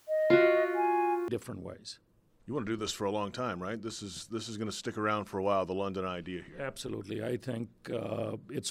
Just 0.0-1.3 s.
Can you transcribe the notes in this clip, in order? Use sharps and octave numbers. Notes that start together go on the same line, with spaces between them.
D#5
F4 F#4
G#5